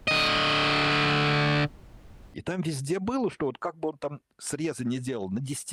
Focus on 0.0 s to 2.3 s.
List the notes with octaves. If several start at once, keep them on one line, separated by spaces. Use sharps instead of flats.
D3 D#5